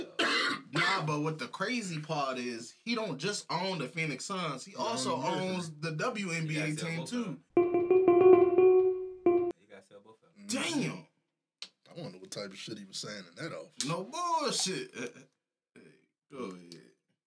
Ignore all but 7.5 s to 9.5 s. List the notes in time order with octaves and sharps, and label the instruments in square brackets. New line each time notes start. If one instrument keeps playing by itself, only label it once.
[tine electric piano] F4
F4
F#4
F4
F#4
F4
F#4
F4